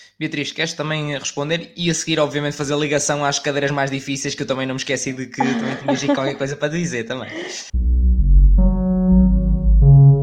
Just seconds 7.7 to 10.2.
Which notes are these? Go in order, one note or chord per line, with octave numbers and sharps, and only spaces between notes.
B1
F#1
F#3
G#1
C#3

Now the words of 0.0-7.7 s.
Beatriz, queres também responder e a seguir, obviamente, fazer ligação às cadeiras mais difíceis, que eu também não me esqueci de que também tinhas qualquer coisa para dizer também.